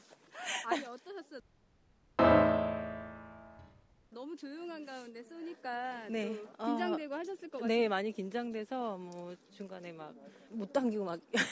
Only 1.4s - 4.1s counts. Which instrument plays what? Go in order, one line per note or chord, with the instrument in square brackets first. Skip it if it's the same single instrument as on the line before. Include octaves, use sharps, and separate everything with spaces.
[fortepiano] E2 A2 D#4 E4 C5 E6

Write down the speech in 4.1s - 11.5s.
너무 조용한 가운데 쏘니까 네. 긴장되고 어, 하셨을 것 네, 같아요. 네, 많이 긴장돼서 뭐 중간에 막 못 당기고 막